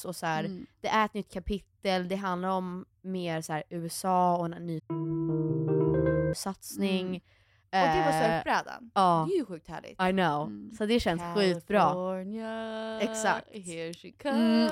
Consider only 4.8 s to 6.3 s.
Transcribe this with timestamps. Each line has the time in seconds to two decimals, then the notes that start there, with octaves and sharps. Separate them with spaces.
4.90 D#3 E4
5.10 G1
5.29 D#3
5.49 C3
5.68 D#3 G4
5.81 E4
5.87 D#2
5.94 C5
6.06 D#3 C5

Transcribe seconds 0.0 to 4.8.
Och så här, Mm. Det är ett nytt kapitel, det handlar om mer så här, USA och en ny